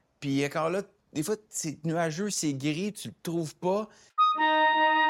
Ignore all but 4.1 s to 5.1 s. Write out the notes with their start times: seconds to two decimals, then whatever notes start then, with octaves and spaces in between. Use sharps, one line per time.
4.18 D#6
4.38 D#4 A#5
4.76 D#4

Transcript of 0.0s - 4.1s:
puis encore là, des fois, c'est nuageux, c'est gris, tu le trouves pas,